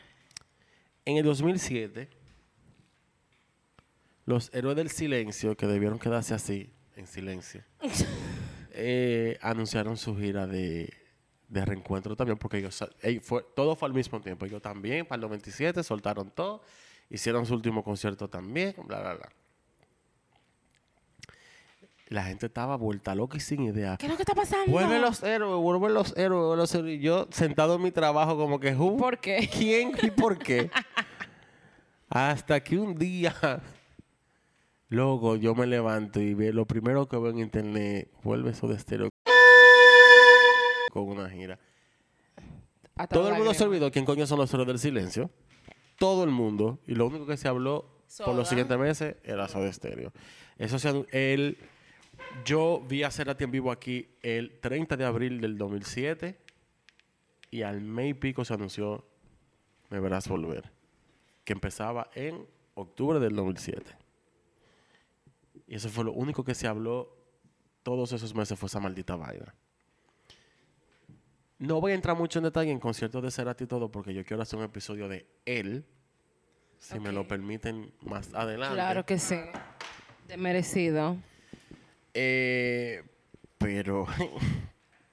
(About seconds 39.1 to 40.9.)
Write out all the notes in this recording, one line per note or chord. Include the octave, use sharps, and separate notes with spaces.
B4 A6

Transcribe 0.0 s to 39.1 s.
en el 2007 los héroes del silencio, que debieron quedarse así, en silencio, eh, anunciaron su gira de, de reencuentro también, porque ellos, fue, todo fue al mismo tiempo. Ellos también, para el 97, soltaron todo, hicieron su último concierto también, bla, bla, bla. La gente estaba vuelta loca y sin idea. ¿Qué es lo que está pasando? Vuelven los héroes, vuelven los héroes, vuelven los héroes. Y yo sentado en mi trabajo como que... ¿Por qué? ¿Quién y por qué? Hasta que un día... Luego yo me levanto y veo lo primero que veo en internet, vuelve de estéreo